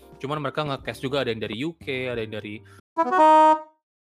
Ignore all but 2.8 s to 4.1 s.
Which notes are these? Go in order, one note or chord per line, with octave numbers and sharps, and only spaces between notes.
E4
B3
F#4
D#4